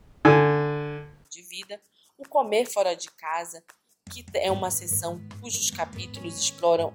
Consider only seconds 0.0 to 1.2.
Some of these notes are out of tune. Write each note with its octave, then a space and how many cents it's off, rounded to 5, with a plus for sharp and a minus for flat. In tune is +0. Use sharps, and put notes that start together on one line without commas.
D3 +0 G#5 +0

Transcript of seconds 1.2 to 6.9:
de vida, o comer fora de casa, que é uma sessão cujos capítulos exploram